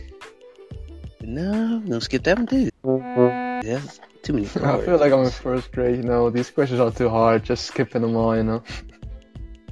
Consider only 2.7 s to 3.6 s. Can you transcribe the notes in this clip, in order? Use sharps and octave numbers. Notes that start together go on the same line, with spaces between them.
C3
B3
B2